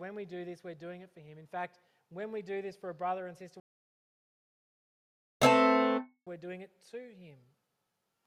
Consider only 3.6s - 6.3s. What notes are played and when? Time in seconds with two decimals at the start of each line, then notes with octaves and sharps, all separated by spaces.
5.42 A3 C4 B4 A5